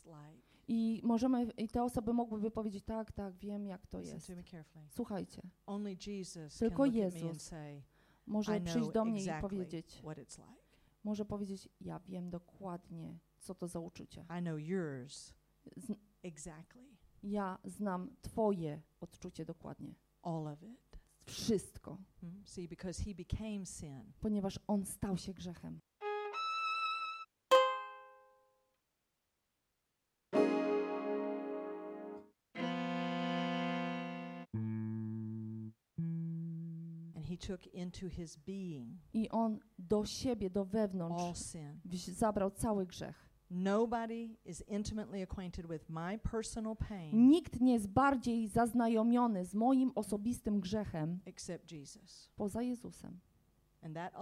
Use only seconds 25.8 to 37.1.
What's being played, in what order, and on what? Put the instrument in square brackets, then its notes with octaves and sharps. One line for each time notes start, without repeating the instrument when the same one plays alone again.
[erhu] G#4
E6
[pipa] G#4 C5
[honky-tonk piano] F#3 G#3 A#3 C#4 D#4 G#4
[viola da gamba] F3 B3
[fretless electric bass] A2
E3